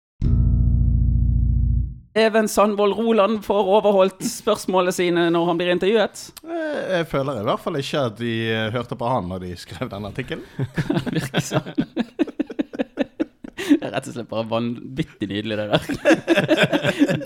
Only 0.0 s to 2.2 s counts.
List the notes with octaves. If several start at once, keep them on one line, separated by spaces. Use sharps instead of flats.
F1 A#1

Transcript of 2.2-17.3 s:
Even Sandvold Roland får overholdt spørsmålene sine når han blir intervjuet? Eh, Jeg føler i hvert fall ikke at de eh, hørte på han når de skrev den artikkelen. Virker sånn. Det er rett og slett bare vanvittig nydelig, det der.